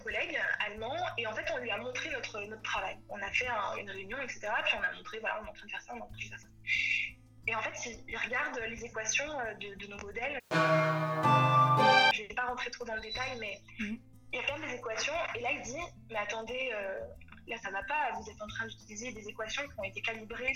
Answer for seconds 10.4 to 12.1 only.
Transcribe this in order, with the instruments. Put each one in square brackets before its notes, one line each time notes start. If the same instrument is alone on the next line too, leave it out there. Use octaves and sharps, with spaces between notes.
[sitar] B2 D#3
[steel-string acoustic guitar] C3 A5 [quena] D6
[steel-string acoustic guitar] G#4 C5 D5 [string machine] G5 [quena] A5